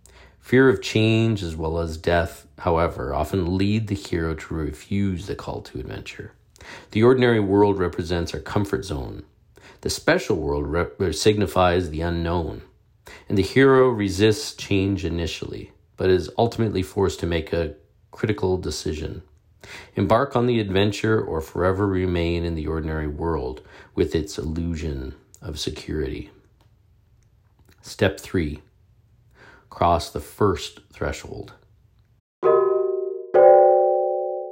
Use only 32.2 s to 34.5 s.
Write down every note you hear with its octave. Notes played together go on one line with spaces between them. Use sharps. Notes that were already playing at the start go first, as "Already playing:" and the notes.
F#4 G4 A#4 D#5
F#4 A4 B4 C5 D5 G5